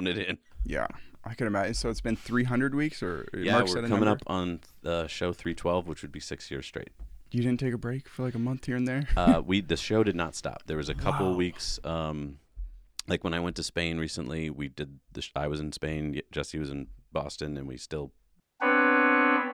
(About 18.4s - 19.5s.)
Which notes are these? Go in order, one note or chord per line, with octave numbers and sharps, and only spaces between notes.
B3 C4 D4 B4 C#5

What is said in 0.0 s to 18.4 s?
it in. Yeah, I can imagine. So it's been 300 weeks, or Yeah, Mark we're coming up on uh, show 312, which would be six years straight. You didn't take a break for like a month here and there. Uh, we the show did not stop. There was a couple Wow. weeks, um, like when I went to Spain recently. We did the. Sh- I was in Spain. Jesse was in Boston, and we still